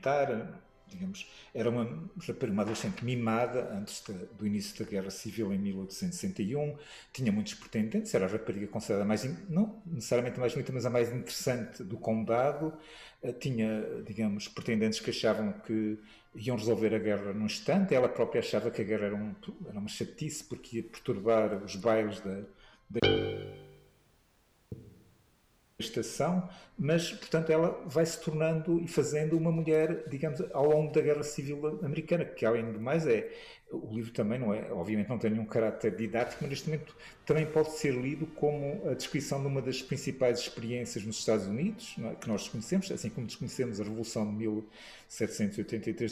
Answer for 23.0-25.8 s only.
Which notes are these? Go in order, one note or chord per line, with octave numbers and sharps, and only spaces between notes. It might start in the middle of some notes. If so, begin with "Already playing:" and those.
G1 F#5 G5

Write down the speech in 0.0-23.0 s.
Tara, digamos, era uma rapariga, uma adolescente mimada antes de, do início da Guerra Civil em 1861, tinha muitos pretendentes, era a rapariga considerada mais, não necessariamente mais bonita, mas a mais interessante do condado, eh, tinha, digamos, pretendentes que achavam que iam resolver a guerra num instante, ela própria achava que a guerra era, um, era uma chatice porque ia perturbar os bailes da da